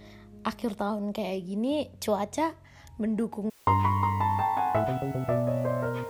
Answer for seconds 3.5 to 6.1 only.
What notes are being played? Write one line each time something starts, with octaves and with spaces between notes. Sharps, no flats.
G2 A#5 C6
B5 C#6
A#5 C6
A5 B5
G5 A5
F#5 G#5
A2 E5 F#5
C3
C#3
C3
B2 D5 E5
C#5 D#5
C5 D5
A#4 C5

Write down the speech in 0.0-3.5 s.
akhir tahun kayak gini cuaca mendukung